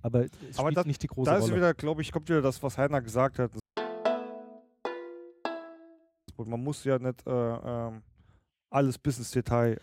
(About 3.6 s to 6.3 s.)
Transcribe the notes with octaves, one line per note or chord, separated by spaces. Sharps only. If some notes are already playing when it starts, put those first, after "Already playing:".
F3 A3 B3
A3 B3 E4
F4 B4
E4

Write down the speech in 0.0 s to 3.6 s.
Aber es Aber das, nicht die große da ist Rolle. wieder, glaube ich, kommt wieder das, was Heiner gesagt hat.